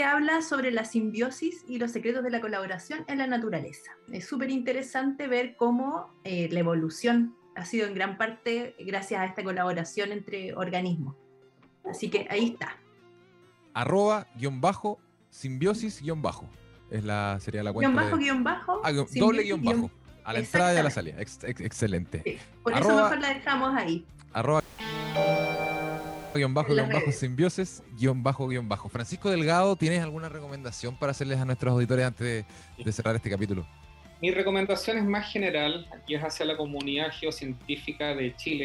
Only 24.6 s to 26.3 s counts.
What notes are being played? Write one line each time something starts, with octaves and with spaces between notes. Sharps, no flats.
D#3 A3
E2 D5 G5